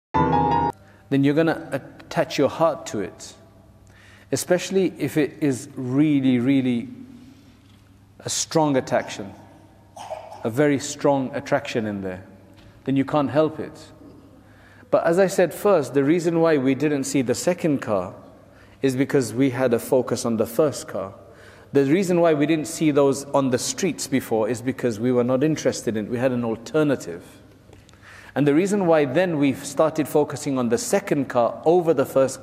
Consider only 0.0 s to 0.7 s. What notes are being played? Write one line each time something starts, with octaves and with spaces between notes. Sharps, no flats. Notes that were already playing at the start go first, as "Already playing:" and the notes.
E2 C3 D#3 A5 B5
G#5 A#5
G#5 A#5